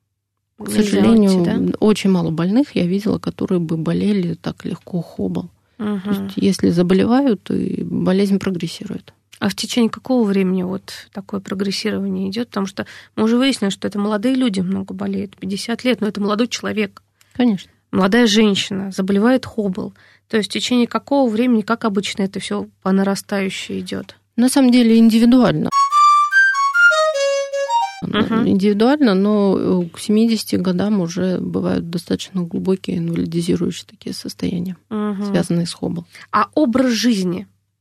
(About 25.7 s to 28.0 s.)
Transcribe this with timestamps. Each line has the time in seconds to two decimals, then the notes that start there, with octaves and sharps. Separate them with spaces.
25.72 C#6
25.91 D6
26.32 G6
26.53 C#6
26.74 F6
26.91 D#5
27.13 C#5
27.52 C#5
27.68 A#5
27.81 G5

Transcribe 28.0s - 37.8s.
Uh-huh. Индивидуально, но к 70 годам уже бывают достаточно глубокие инвалидизирующие такие состояния, uh-huh. связанные с хоббл. А образ жизни,